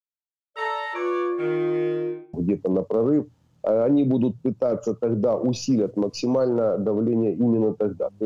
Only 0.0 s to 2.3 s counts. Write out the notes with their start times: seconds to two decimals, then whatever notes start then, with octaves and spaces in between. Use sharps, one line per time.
0.56 A4 D5 A#5
0.94 F4 B4 C#5 D5
1.38 D#3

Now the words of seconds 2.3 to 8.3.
где-то на прорыв. А они будут пытаться тогда усилить максимально давление именно тогда. То